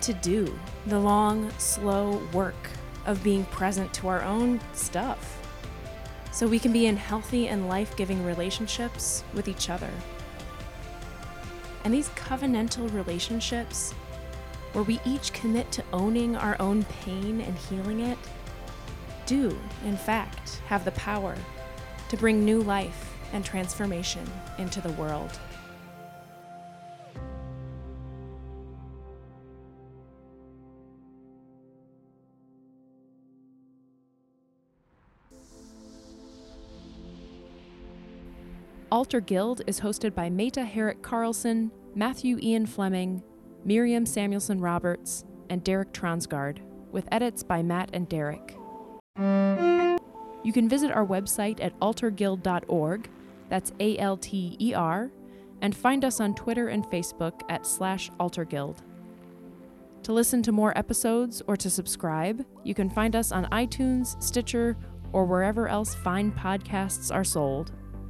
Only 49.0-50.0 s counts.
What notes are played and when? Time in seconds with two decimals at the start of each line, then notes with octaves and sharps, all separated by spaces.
49.18 G3
49.59 F4